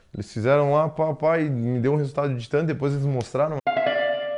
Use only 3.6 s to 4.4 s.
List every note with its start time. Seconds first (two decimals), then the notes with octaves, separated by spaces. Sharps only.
3.67 F5
3.76 E5
3.86 D5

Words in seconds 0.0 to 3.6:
Eles fizeram lá, pá, pá, e me deu um resultado de tanto, depois eles mostraram